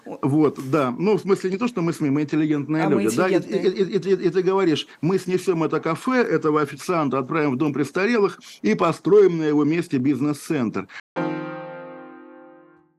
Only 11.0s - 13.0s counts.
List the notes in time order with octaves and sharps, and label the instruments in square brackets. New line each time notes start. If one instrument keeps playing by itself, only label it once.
[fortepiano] D#3 F3 C4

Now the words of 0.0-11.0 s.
Вот, да. Ну, в смысле, не то, что мы СМИ, мы интеллигентные а люди. Мы интеллигентные. Да? И, и, и, и, и ты говоришь, мы снесем это кафе, этого официанта отправим в дом престарелых и построим на его месте бизнес-центр.